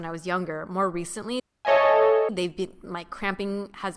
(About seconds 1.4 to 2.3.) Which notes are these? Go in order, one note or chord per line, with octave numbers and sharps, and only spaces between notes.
A4 C#5 D#5 E5 G#5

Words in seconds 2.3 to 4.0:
they've been my cramping has